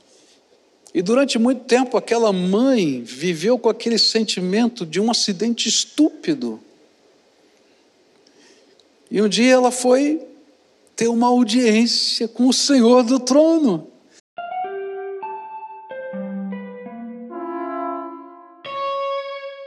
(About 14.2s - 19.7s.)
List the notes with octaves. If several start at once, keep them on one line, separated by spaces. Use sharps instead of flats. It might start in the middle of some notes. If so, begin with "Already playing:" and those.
F5
F#5
G4
A5
C5
G3
B4
A#3
C#4 E4 F4
C#5